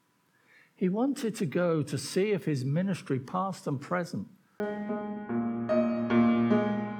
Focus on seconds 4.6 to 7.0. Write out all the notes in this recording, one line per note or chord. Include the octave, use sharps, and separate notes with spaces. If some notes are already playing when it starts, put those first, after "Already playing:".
Already playing: G#3
G#3
A#2
A#2 D#5
A#2
G#3